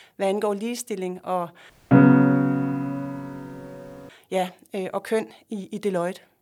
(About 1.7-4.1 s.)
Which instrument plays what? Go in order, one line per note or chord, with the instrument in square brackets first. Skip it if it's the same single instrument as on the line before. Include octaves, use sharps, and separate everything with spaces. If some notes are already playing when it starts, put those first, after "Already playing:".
[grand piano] C#3 F#3 B3